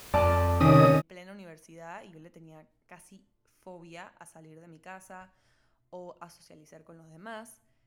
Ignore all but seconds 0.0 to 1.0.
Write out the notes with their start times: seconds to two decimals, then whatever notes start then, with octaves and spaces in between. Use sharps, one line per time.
0.14 F2 D5 A5
0.61 C3 D#3 C#4 D#6